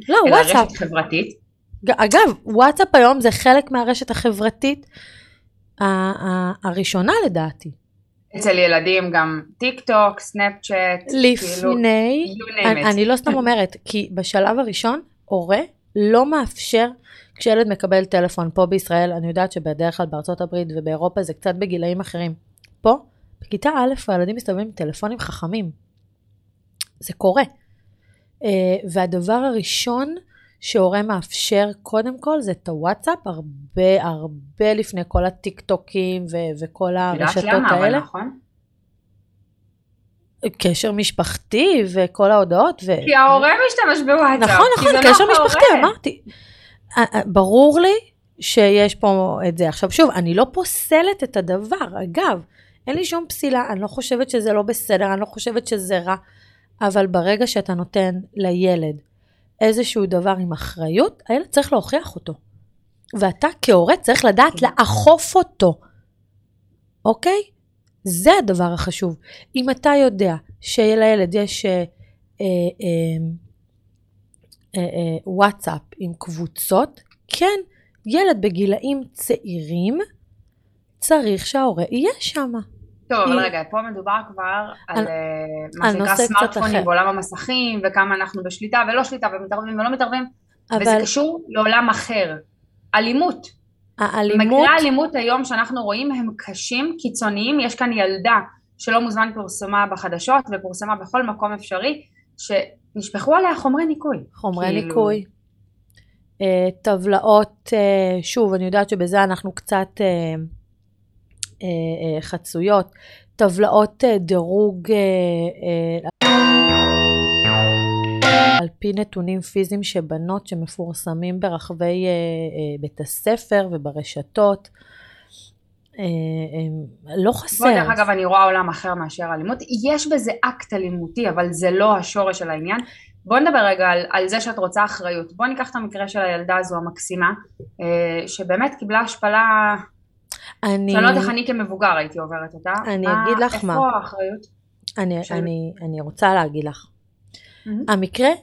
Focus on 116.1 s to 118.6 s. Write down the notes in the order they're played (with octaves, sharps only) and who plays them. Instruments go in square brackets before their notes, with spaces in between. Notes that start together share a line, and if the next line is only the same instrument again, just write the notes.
[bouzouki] E3 C5 [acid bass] B3 [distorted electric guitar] A#5
[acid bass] E2
A2
[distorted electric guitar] B2 [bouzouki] C4 F5